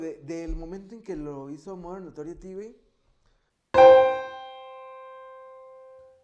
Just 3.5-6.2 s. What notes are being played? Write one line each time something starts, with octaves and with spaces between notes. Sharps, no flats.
C5 G5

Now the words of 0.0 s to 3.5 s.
De, del momento en que lo hizo Modern Notoriety, güey.